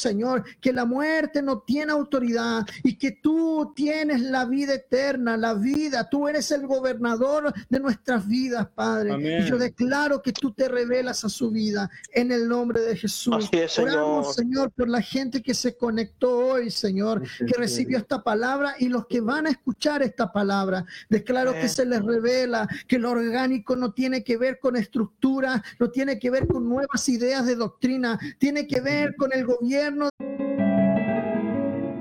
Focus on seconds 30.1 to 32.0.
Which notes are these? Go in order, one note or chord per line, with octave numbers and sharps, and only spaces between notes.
C#4 C5
C#4 C5
G3 E5
C#3 E5
A#3 E5
G4
A#3 G#4
A#3 E4
A#3 C#4
C#3 E4
F4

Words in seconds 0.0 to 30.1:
Señor, que la muerte no tiene autoridad y que tú tienes la vida eterna, la vida. Tú eres el gobernador de nuestras vidas, Padre. Y yo declaro que tú te revelas a su vida en el nombre de Jesús. Señor. Oramos, Señor, por la gente que se conectó hoy, Señor, que recibió esta palabra y los que van a escuchar esta palabra. Declaro que se les revela que lo orgánico no tiene que ver con estructura, no tiene que ver con nuevas ideas de doctrina, tiene que ver con el gobierno